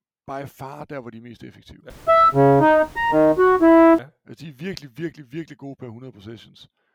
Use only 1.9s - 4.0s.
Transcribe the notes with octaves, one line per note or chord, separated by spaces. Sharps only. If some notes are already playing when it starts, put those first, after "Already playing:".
E5
C#3
D#4
A#5
D#3
F#4
E4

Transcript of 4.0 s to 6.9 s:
Ja. Altså, de er virkelig, virkelig, virkelig gode per 100 possessions,